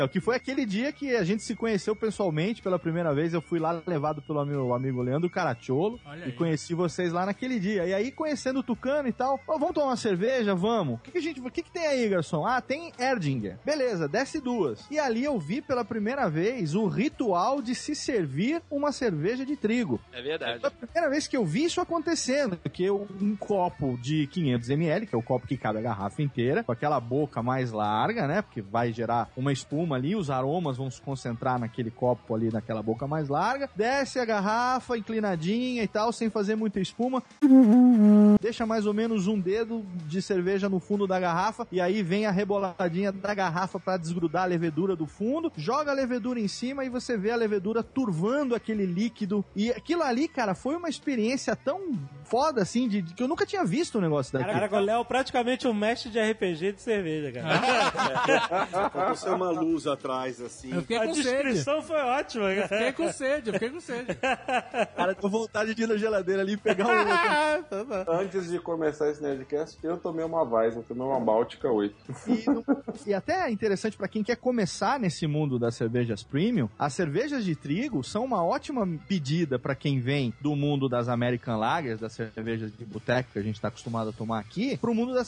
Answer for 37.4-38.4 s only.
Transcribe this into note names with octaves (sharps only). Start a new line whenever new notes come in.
D4
C4
G#3
B3
G#3